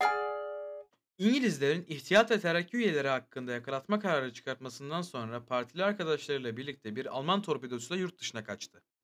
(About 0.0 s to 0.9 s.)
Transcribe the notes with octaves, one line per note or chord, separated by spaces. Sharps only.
G#4 D5 F#5 G#5 F6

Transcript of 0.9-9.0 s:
İngilizlerin ihtiyat ve terakki üyeleri hakkında yakalatma kararı çıkartmasından sonra partili arkadaşlarıyla birlikte bir Alman torpidosuyla yurt dışına kaçtı.